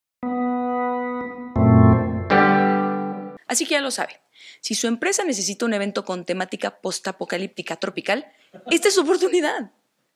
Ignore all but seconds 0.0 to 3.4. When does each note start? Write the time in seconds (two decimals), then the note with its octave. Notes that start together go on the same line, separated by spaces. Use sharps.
0.23 B3
1.56 F#2 A#2 A3 C4
2.30 D3 G3 B3 G4